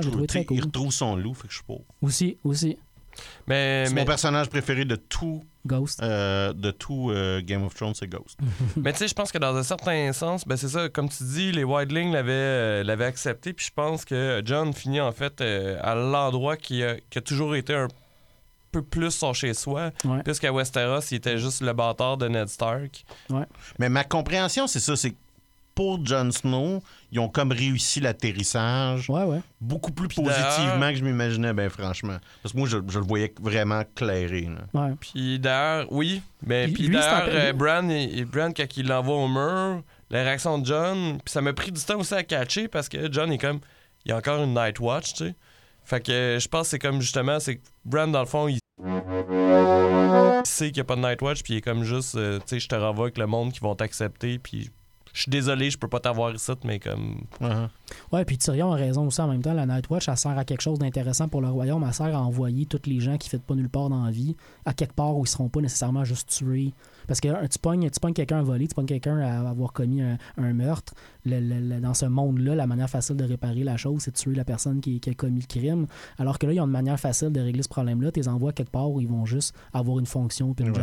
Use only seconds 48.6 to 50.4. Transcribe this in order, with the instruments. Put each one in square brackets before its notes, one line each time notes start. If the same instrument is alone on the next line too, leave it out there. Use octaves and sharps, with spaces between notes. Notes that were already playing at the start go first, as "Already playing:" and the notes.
[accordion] F#2
F#2
F#2
F#3
F#2
F#3
B3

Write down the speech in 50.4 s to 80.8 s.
sait qu'il n'y a pas de Night Watch, puis il est comme juste, euh, tu sais, je te renvoie avec le monde qui vont t'accepter, puis je suis désolé, je peux pas t'avoir ici, mais comme. Uh-huh. Ouais, puis Tyrion a raison aussi en même temps. La Nightwatch, elle sert à quelque chose d'intéressant pour le royaume. Elle sert à envoyer tous les gens qui ne pas nulle part dans la vie à quelque part où ils seront pas nécessairement juste tués. Parce que euh, tu pognes, tu pognes quelqu'un à voler, tu pognes quelqu'un à avoir commis un, un meurtre. Le- le- le- dans ce monde-là, la manière facile de réparer la chose, c'est de tuer la personne qui, qui a commis le crime. Alors que là, ils ont une manière facile de régler ce problème-là. Tu les envoies quelque part où ils vont juste avoir une fonction puis une job